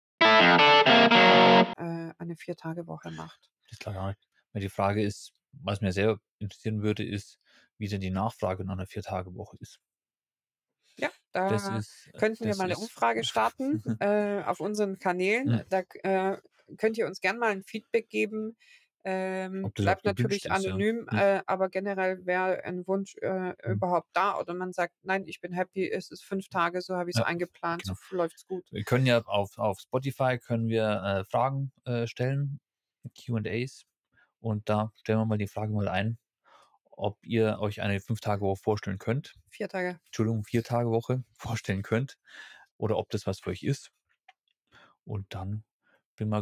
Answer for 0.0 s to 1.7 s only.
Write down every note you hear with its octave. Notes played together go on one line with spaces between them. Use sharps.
E4 A4
F2
A4 D5
C3 A#3
F#3 A#3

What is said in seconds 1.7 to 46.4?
äh, eine Vier-Tage-Woche macht. Das ist klar. Weil die Frage ist, was mir sehr interessieren würde, ist, wie denn die Nachfrage nach einer Vier-Tage-Woche ist. Ja, da ist, könnten wir mal eine Umfrage starten äh, auf unseren Kanälen. Mhm. Da äh, könnt ihr uns gern mal ein Feedback geben. Ähm, bleibt natürlich ist, ja. anonym, Mhm. äh, aber generell wäre ein Wunsch äh, überhaupt da oder man sagt, nein, ich bin happy, es ist fünf Tage, so habe ich es Ja, eingeplant, genau. so läuft's gut. Wir können ja auf, auf Spotify können wir äh, Fragen äh, stellen, Q&As und da stellen wir mal die Frage mal ein, ob ihr euch eine fünf Tage Woche vorstellen könnt, Vier Tage. Entschuldigung, vier Tage Woche vorstellen könnt oder ob das was für euch ist. Und dann bin mal